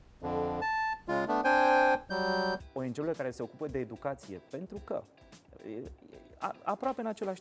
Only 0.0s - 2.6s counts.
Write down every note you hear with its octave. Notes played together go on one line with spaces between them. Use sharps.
F2 D3
A5
C#3 G#3 F4
A3 B3 D4
C4 D4 C5 G5 G#5
F#3 G3 G6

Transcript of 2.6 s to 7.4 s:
ONG-urile care se ocupă de educație, pentru că aproape în același